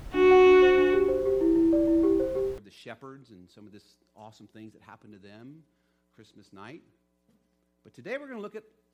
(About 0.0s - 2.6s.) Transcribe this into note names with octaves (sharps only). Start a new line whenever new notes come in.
D4 F#4
F#5
D4
C5
D4
G4
C5
G4
E4
E4
D5
E4
G4
C5
G4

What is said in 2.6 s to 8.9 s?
of the shepherds and some of this awesome things that happened to them Christmas night. But today we're going to look at